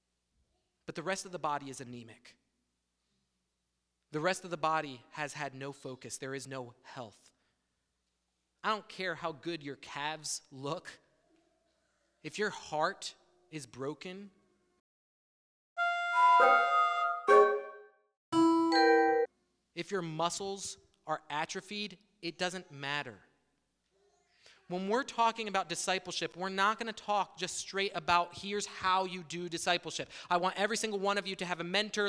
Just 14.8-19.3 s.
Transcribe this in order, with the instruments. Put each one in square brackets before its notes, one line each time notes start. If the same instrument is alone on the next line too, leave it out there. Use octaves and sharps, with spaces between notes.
[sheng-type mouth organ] F5
[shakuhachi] B5
[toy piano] B4 C#5 G5 [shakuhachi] D#6
[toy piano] G#4 C#5 D#5 [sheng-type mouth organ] G5 [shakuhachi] C#6
[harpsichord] E4
[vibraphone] A#4 B4 [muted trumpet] G5